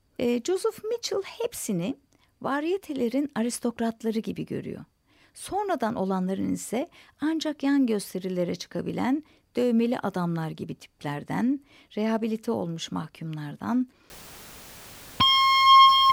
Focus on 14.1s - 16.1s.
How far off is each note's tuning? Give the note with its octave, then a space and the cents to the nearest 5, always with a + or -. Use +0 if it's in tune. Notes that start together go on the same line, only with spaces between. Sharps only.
C6 +45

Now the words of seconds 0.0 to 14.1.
E, Joseph Mitchell hepsini varyetelerin aristokratları gibi görüyor. Sonradan olanların ise ancak yan gösterilere çıkabilen dövmeli adamlar gibi tiplerden, rehabilite olmuş mahkumlardan,